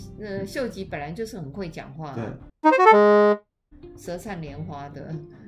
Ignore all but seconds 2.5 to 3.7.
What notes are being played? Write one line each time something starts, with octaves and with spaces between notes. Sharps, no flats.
D#4
C5
F#4
A4
G#3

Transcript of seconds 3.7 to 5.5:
舌灿莲花的。